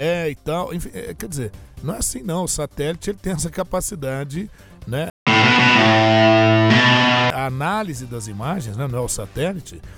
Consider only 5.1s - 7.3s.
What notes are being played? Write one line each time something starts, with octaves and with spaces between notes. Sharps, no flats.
A2
B2
B2
A2
B2